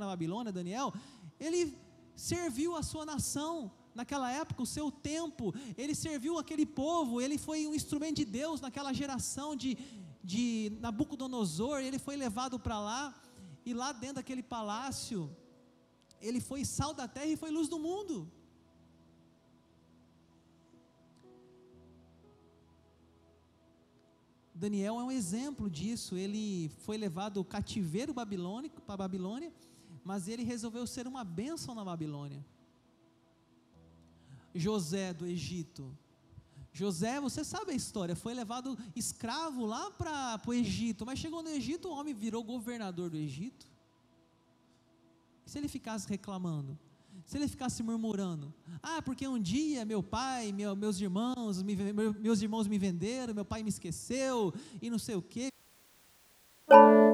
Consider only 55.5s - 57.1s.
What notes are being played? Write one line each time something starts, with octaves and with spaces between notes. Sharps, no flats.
A3 D4 C#5 A5 B5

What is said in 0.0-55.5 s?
na Babilônia, Daniel, ele serviu a sua nação naquela época, o seu tempo, ele serviu aquele povo, ele foi um instrumento de Deus naquela geração de, de Nabucodonosor, ele foi levado para lá, e lá dentro daquele palácio, ele foi sal da terra e foi luz do mundo. Daniel é um exemplo disso. Ele foi levado cativeiro babilônico para a Babilônia, mas ele resolveu ser uma bênção na Babilônia. José do Egito. José, você sabe a história, foi levado escravo lá para o Egito, mas chegou no Egito, o homem virou governador do Egito. E se ele ficasse reclamando? Se ele ficasse murmurando, ah, porque um dia meu pai, meu, meus irmãos, me, meus irmãos me venderam, meu pai me esqueceu, e não sei o que,